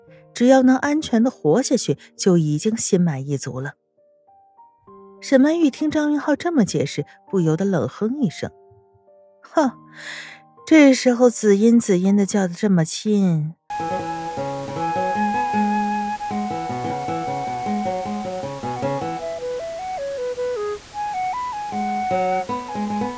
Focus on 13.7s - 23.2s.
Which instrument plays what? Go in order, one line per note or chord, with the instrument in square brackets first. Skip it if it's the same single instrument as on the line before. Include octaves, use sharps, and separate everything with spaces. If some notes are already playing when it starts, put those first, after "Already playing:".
Already playing: [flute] G#5
[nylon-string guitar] E3
F#3
E3
C#3
C#3
[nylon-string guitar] E3 [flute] G#5
[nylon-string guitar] F#3
G#3
B3
G#3
[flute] G#5
[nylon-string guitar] G#3 [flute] F#5
[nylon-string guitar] E3
B2
E3
C#3
E3
C#3
B2
G#3
F#3
G#3
F#3
C#3
[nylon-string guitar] B2 [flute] G#5
[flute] F#5
[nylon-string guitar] C#3 [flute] G#5
[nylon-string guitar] E3 [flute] F#5
[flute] E5
B4
E5
F#5
C#5
B4
B4
G#4
G#5
F#5
B5
G#5
[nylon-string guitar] G#3 [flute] F#5
[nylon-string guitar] F#3
[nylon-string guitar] B3 [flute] B5
[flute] G#5
[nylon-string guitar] G#3
[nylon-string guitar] G#3 [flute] G#5
[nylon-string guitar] B3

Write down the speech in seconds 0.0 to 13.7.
只要能安全的活下去，就已经心满意足了。沈曼玉听张云浩这么解释，不由得冷哼一声。哼，这时候紫音紫音的叫的这么亲，